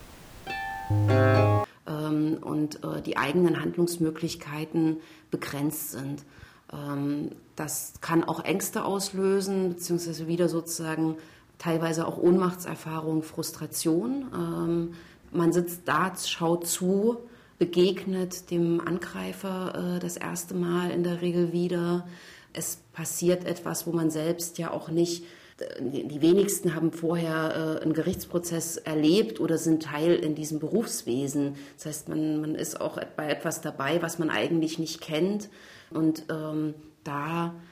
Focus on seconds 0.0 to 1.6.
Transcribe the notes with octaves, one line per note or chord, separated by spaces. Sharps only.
G5 A5
G#2
C3 C#4
G#3 G#5 C#6